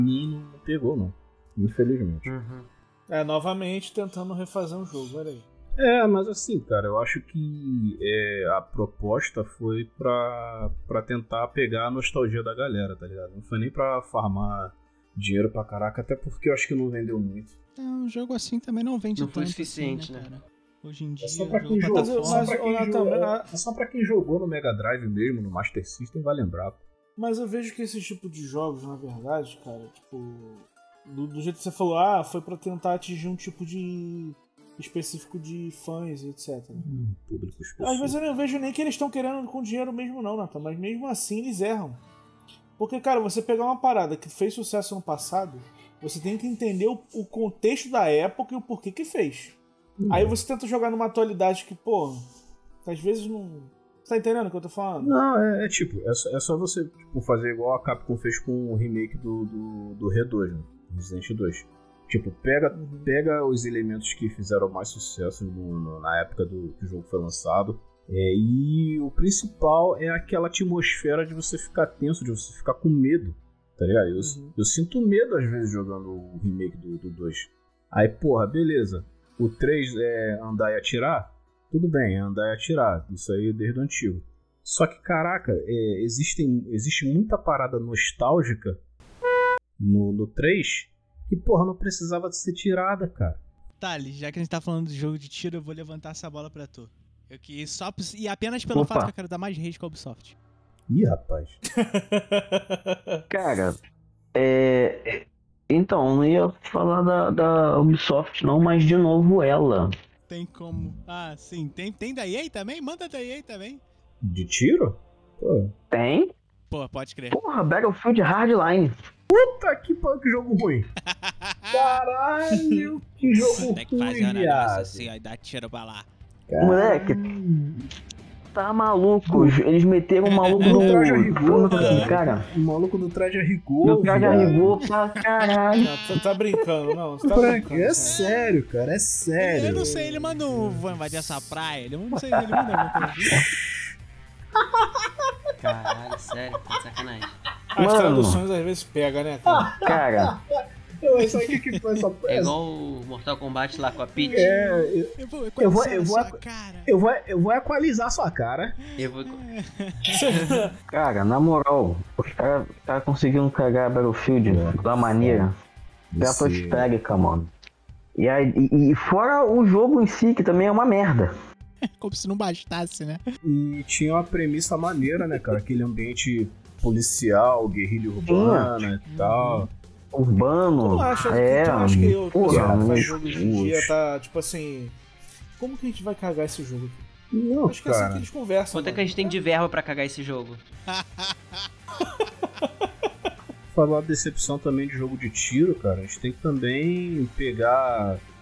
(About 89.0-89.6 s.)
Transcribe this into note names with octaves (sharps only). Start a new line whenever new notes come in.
B4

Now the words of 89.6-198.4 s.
no, no 3 que, porra, não precisava de ser tirada, cara. Thales, já que a gente tá falando de jogo de tiro, eu vou levantar essa bola pra tu. Eu quis só e apenas pelo Opa. fato que eu quero dar mais rage com a Ubisoft. Ih, rapaz. Cara, é. É- Então, não ia falar da, da Ubisoft, não, mas de novo ela. Tem como. Ah, sim. Tem, tem da EA também? Manda da EA também. De tiro? Pô. Tem? Pô, pode crer. Porra, Battlefield Hardline. Puta que pariu, que jogo ruim. Caralho, que jogo Tem que fazer um ruim, negócio assim, ó, e dar tiro pra lá. Moleque, tá maluco. Eles meteram um maluco No traje a rigor, Como- Cara, O maluco do traje a rigor. no traje a viado. rigor pra caralho. Você tá brincando, não. Você tá brincando. É cara. sério, cara, é sério. Eu não sei, ele mandou um vou invadir essa praia. Ele não sei se ele mandou alguma coisa assim. Caralho, sério, tá de sacanagem. As Mano. traduções às vezes pega, né, cara? Cara, Eu, sabe o que que foi essa É igual o Mortal Kombat lá com a Peach. É, eu, Eu vou, eu Eu vou- eu vou- sua cara. eu vou, eu vou equalizar sua cara. Eu vou... cara, na moral, os caras cara conseguiram cagar Battlefield da maneira estratosférica, mano. E, aí, e, e fora o jogo em si, que também é uma merda. Como se não bastasse, né? E tinha uma premissa maneira, né, cara? Aquele ambiente policial, guerrilha urbana e tal. Urbano. Tu não acha, é, tu acha que eu, o porra, pessoal que faz jogo hoje em dia tá, tipo assim... Como que a gente vai cagar esse jogo? aqui? Não, Acho que é assim que cara. eles conversam. Quanto é mano. que a gente tem de verba pra cagar esse jogo? Falar de decepção também de jogo de tiro, cara. A gente tem que também pegar